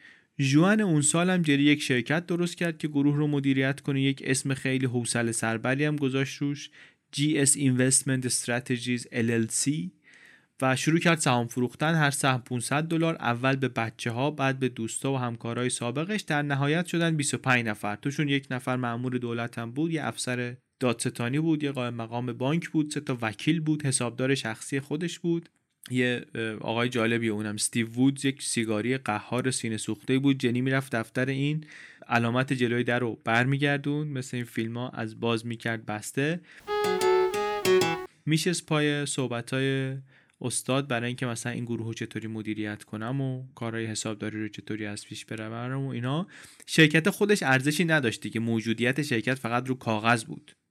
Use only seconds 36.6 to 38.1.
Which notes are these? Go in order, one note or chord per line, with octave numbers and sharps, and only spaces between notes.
G#4
F#3
F#3 A4
G#3 G#4
F#3 F#4
E3